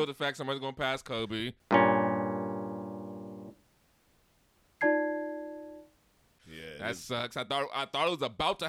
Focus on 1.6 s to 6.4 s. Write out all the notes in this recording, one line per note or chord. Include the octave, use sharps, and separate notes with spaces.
G2 A#2 C#4
D#4 F4 D5 A5 G#6 C7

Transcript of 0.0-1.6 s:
with the fact somebody's going to pass Kobe.